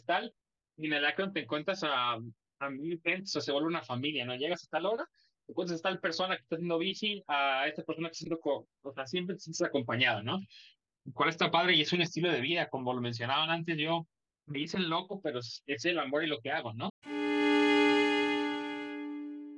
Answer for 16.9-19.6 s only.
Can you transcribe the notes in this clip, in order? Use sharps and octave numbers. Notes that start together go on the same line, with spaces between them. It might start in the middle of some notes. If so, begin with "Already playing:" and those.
D4 G#4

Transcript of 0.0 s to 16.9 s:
tal? Y en el Akron te encuentras a, a mil gente, o sea, se vuelve una familia, ¿no? Llegas a tal hora, te encuentras a tal persona que está haciendo bici, a esta persona que está haciendo, o sea, siempre te sientes acompañado, ¿no? ¿Cuál está padre? Y es un estilo de vida, como lo mencionaban antes, yo me dicen loco, pero es, el amor y lo que hago, ¿no?